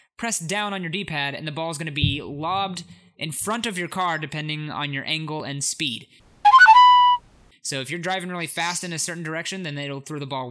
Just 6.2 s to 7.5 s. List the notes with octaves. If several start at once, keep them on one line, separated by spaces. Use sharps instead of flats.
G#5
C6
F#6
A5
B5